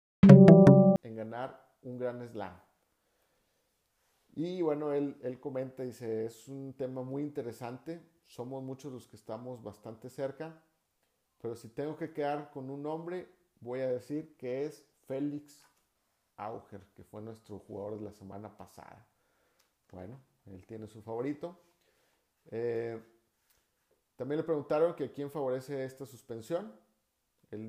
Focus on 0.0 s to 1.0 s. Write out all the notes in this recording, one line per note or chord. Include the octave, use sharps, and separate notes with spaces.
G3
C#3 F#3
E3
C#3